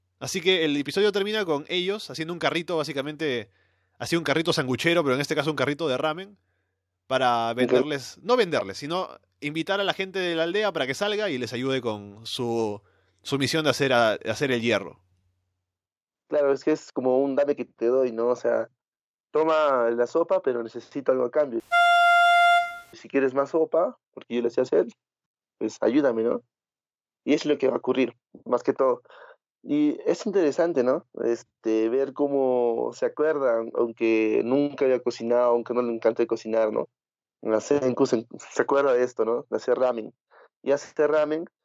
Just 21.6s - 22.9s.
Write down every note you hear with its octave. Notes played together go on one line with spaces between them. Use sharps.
F5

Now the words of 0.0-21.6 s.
Así que el episodio termina con ellos haciendo un carrito, básicamente, así un carrito sanguchero, pero en este caso un carrito de ramen, para venderles, no venderles, sino invitar a la gente de la aldea para que salga y les ayude con su, su misión de hacer, de hacer el hierro. Claro, es que es como un dame que te doy, ¿no? O sea, toma la sopa, pero necesito algo a cambio.